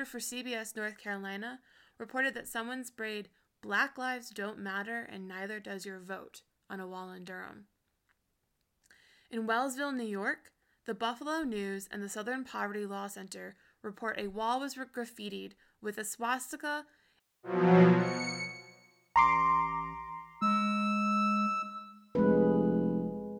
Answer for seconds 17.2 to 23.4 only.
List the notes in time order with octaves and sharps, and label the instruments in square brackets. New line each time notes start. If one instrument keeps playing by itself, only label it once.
[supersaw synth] B2 F3 F#3
C#7
[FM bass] A1 [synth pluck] A#5 C6 D6
[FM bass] G#3 [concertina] E6
[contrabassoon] F1 [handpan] G#3 B4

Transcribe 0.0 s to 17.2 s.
for CBS North Carolina reported that someone sprayed Black Lives Don't Matter and Neither Does Your Vote on a wall in Durham. In Wellsville, New York, the Buffalo News and the Southern Poverty Law Center report a wall was graffitied with a swastika